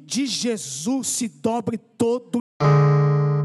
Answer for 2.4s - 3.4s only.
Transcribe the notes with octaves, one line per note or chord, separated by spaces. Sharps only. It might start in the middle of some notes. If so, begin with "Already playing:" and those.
D3 G#3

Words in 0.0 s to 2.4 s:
de Jesus se dobre todo